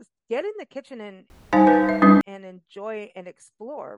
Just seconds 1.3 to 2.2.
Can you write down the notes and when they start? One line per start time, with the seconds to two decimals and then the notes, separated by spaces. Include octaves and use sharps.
1.53 G3 D#4 C5 F5 G#5 A5
1.67 B4
1.89 E5
2.02 G3 C#4 D4 E4 B4 E5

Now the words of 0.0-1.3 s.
get in the kitchen and,